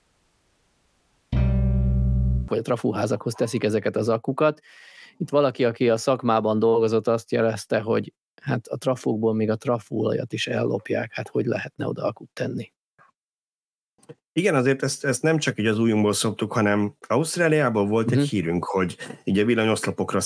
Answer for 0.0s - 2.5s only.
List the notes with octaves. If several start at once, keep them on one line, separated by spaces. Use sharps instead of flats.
B1 G3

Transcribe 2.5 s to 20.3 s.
vagy a trafóházakhoz teszik ezeket az akukat. Itt valaki, aki a szakmában dolgozott, azt jelezte, hogy hát a trafókból még a trafóolajat is ellopják, hát hogy lehetne oda akut tenni. Igen, azért ezt, ezt nem csak így az újunkból szoktuk, hanem Ausztráliában volt uh-huh. egy mhm. hírünk, hogy így a villanyoszlopokra